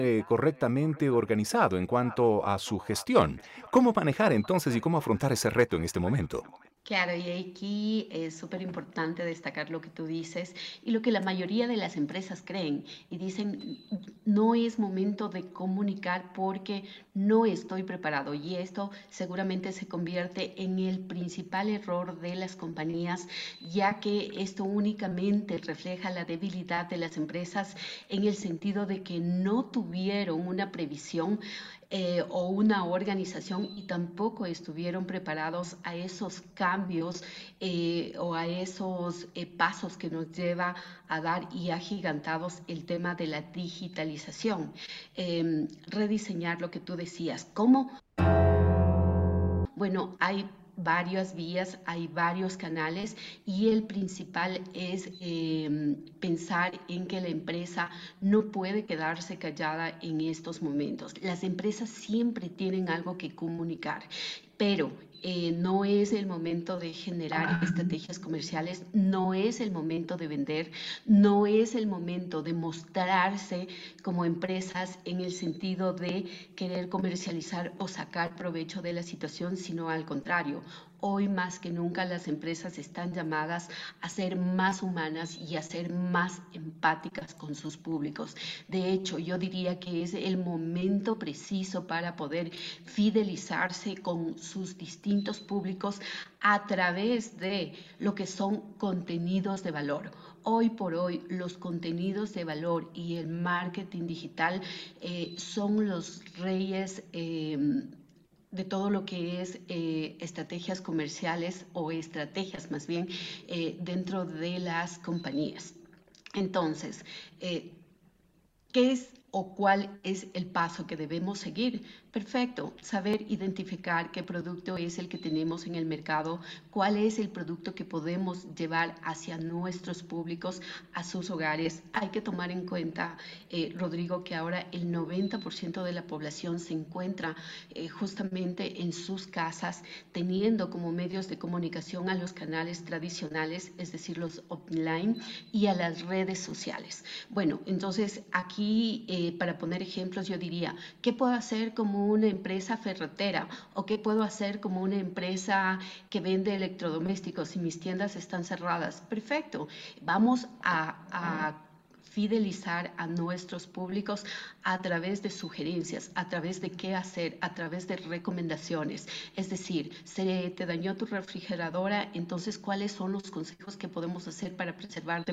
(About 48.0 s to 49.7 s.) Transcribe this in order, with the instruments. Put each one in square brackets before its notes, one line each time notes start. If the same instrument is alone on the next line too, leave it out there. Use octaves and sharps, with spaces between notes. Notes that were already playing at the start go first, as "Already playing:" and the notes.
[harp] F#1 F2 E4 E5